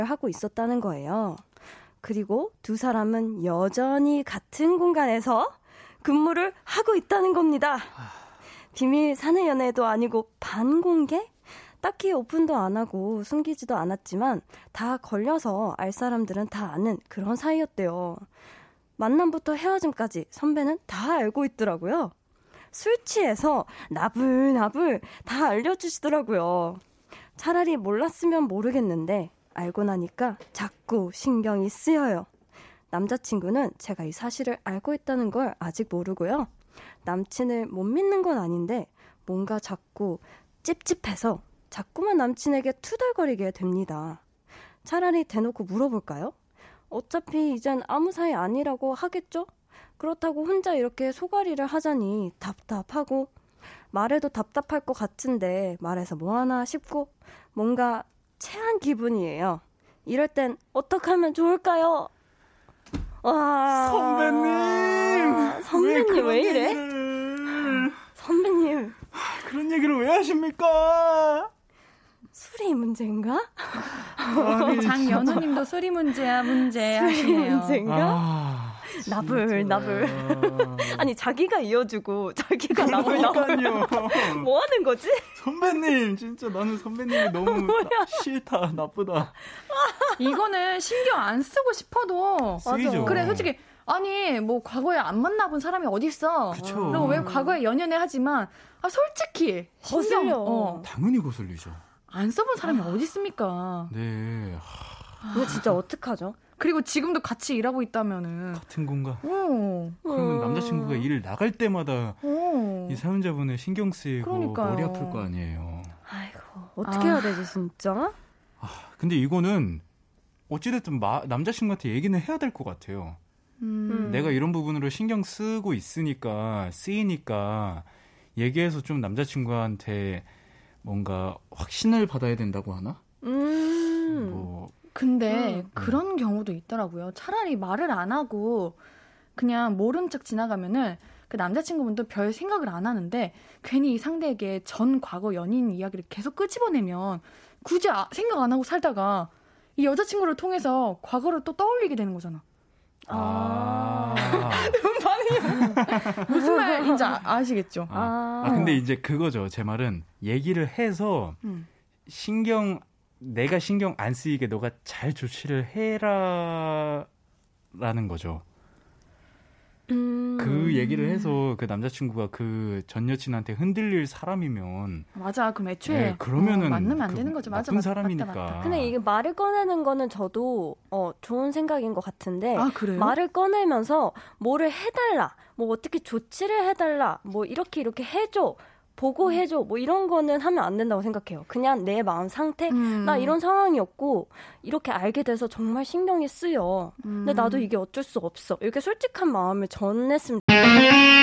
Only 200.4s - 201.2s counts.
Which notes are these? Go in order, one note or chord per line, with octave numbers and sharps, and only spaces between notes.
G#3
A#3
C4
C#4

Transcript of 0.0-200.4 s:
하고 있었다는 거예요. 그리고 두 사람은 여전히 같은 공간에서 근무를 하고 있다는 겁니다. 비밀 사내 연애도 아니고 반공개? 딱히 오픈도 안 하고 숨기지도 않았지만 다 걸려서 알 사람들은 다 아는 그런 사이였대요. 만남부터 헤어짐까지 선배는 다 알고 있더라고요. 술 취해서 나불나불 다 알려주시더라고요. 차라리 몰랐으면 모르겠는데 알고 나니까 자꾸 신경이 쓰여요. 남자친구는 제가 이 사실을 알고 있다는 걸 아직 모르고요. 남친을 못 믿는 건 아닌데 뭔가 자꾸 찝찝해서 자꾸만 남친에게 투덜거리게 됩니다. 차라리 대놓고 물어볼까요? 어차피 이젠 아무 사이 아니라고 하겠죠? 그렇다고 혼자 이렇게 소가리를 하자니 답답하고 말해도 답답할 것 같은데 말해서 뭐하나 싶고 뭔가 체한 기분이에요. 이럴 땐 어떻게 하면 좋을까요? 와 선배님 선배님 왜, 왜 이래? 선배님 그런 얘기를 왜 하십니까? 술이 문제인가? 장연우님도 술이 문제야 문제 하시네요. 문제인가? 아, 나불 나불. 아니 자기가 이어주고 자기가 나불 나불. 뭐 하는 거지? 선배님 진짜 나는 선배님이 너무 싫다 나쁘다. 이거는 신경 안 쓰고 싶어도 쓰이죠. 그래 솔직히 아니 뭐 과거에 안 만나본 사람이 어디 있어? 그쵸. 그리고 왜 과거에 연연해 하지만 아 솔직히 거슬려. 어. 당연히 거슬리죠. 안 써본 사람이 아. 어디 있습니까? 네. 이거 진짜 어떡하죠? 그리고 지금도 같이 일하고 있다면은 같은 공간. 오. 그러면 남자친구가 일 나갈 때마다 오. 이 사연자분을 신경 쓰이고 그러니까요. 머리 아플 거 아니에요. 아이고 어떻게 아. 해야 되지 진짜? 아 근데 이거는 어찌됐든 마, 남자친구한테 얘기는 해야 될것 같아요. 음. 내가 이런 부분으로 신경 쓰고 있으니까 쓰이니까 얘기해서 좀 남자친구한테 뭔가 확신을 받아야 된다고 하나? 음. 뭐 근데 음. 그런 경우도 있더라고요. 차라리 말을 안 하고 그냥 모른 척 지나가면은 그 남자친구분도 별 생각을 안 하는데 괜히 이 상대에게 전 과거 연인 이야기를 계속 끄집어내면 굳이 아, 생각 안 하고 살다가 이 여자친구를 통해서 과거를 또 떠올리게 되는 거잖아. 아. 반응이 무슨 말인지 아, 시겠죠 아. 아. 근데 이제 그거죠. 제 말은 얘기를 해서 음. 신경 내가 신경 안 쓰이게 너가 잘 조치를 해라라는 거죠. 음. 그 얘기를 해서 그 남자친구가 그전 여친한테 흔들릴 사람이면 맞아 그럼 애초에 네, 그러면은 어, 만나면 안그 되는 거죠 맞아 나쁜 맞아, 사람이니까 맞다, 맞다. 근데 이게 말을 꺼내는 거는 저도 어 좋은 생각인 것 같은데 아, 말을 꺼내면서 뭐를 해달라 뭐 어떻게 조치를 해달라 뭐 이렇게 이렇게 해줘 보고해줘 뭐 이런 거는 하면 안 된다고 생각해요. 그냥 내 마음 상태 음. 나 이런 상황이었고 이렇게 알게 돼서 정말 신경이 쓰여. 음. 근데 나도 이게 어쩔 수 없어. 이렇게 솔직한 마음을 전했으면